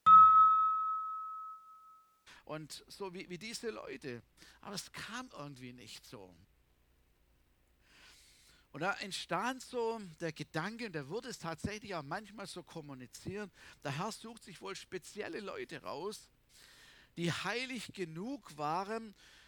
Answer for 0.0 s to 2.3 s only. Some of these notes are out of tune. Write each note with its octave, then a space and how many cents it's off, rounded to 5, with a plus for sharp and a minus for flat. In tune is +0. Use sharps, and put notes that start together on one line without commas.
E6 -40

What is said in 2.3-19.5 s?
und so wie, wie diese Leute. Aber es kam irgendwie nicht so. Und da entstand so der Gedanke, und der wurde es tatsächlich auch manchmal so kommuniziert, der Herr sucht sich wohl spezielle Leute raus, die heilig genug waren,